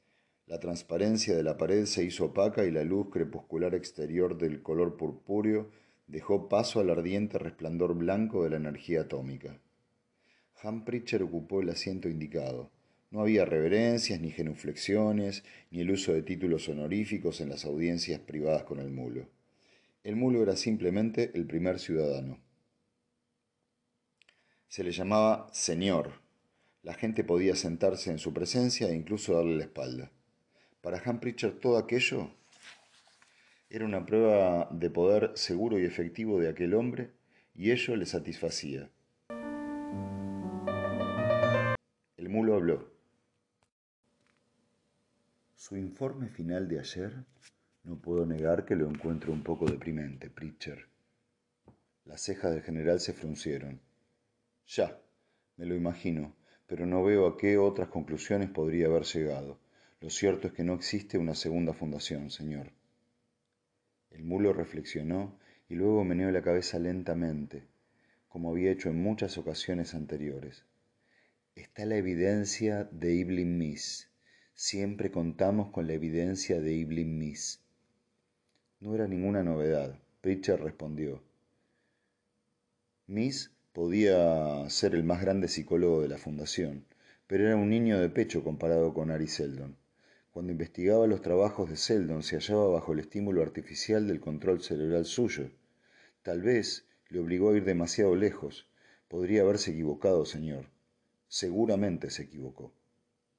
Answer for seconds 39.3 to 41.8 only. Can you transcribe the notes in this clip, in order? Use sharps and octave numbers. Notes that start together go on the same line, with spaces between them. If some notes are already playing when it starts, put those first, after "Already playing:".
Already playing: A#3 D5
D4
D4
G2
D4
F#3
G2 D5
D5
A#3
D5
A#2 D#5
D5
A#2 D5
C5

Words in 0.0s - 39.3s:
La transparencia de la pared se hizo opaca y la luz crepuscular exterior del color purpúreo dejó paso al ardiente resplandor blanco de la energía atómica. Han Pritchard ocupó el asiento indicado. No había reverencias, ni genuflexiones, ni el uso de títulos honoríficos en las audiencias privadas con el mulo. El mulo era simplemente el primer ciudadano. Se le llamaba señor. La gente podía sentarse en su presencia e incluso darle la espalda. Para Han Pritchard todo aquello era una prueba de poder seguro y efectivo de aquel hombre y ello le satisfacía.